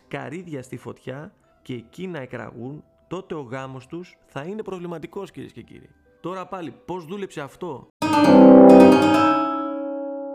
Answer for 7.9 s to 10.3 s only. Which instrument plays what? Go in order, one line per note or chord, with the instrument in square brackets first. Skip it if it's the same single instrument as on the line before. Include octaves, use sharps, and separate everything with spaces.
[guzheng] D#4
D4
[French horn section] E3 G3 C4 [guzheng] C#4
[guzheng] D#4
D#4
C#4
D#4
E4